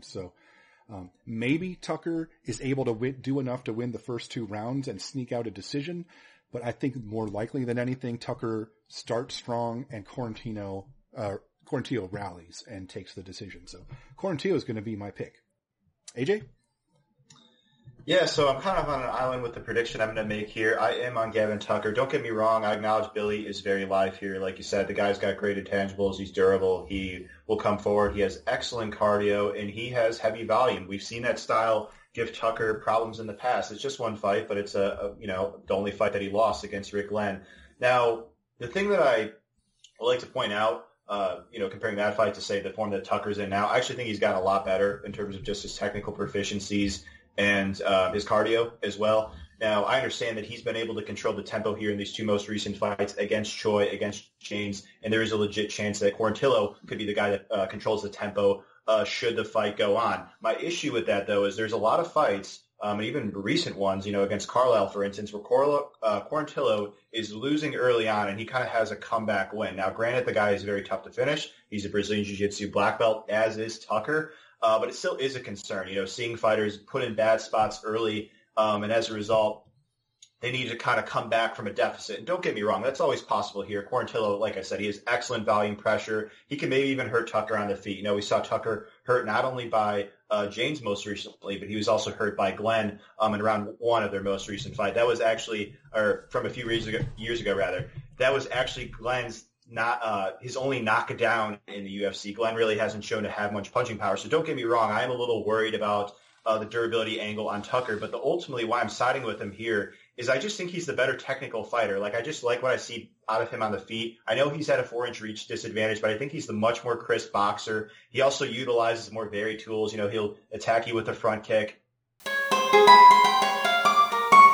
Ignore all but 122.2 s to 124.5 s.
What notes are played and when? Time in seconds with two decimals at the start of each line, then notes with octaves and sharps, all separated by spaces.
122.26 C#5
122.51 C5
122.73 G#4
122.87 B5
123.11 C6
123.24 G5
123.42 C#5
123.65 F5
123.85 D6
124.12 A#4
124.32 C#6